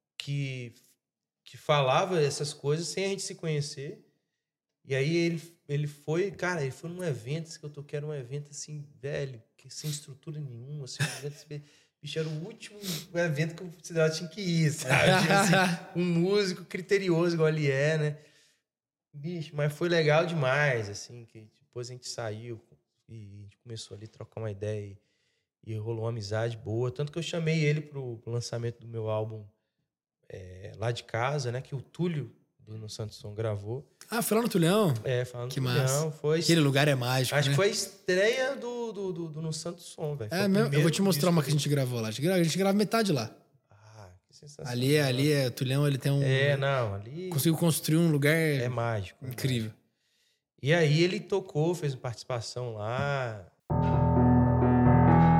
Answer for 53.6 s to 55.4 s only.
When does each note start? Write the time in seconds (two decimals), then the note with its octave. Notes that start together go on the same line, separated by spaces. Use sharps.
53.70 E1
53.93 E1
54.16 B2
54.39 E2
54.62 B2
54.85 E1
55.08 E3